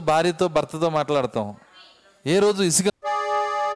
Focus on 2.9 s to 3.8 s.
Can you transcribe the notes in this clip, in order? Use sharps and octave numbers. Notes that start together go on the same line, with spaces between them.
G#4 D5